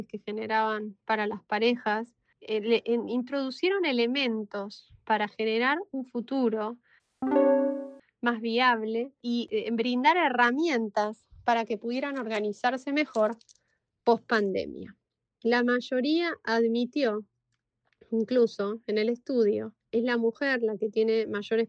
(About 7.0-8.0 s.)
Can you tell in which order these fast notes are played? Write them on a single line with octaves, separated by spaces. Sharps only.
C4 G4 D4 C#5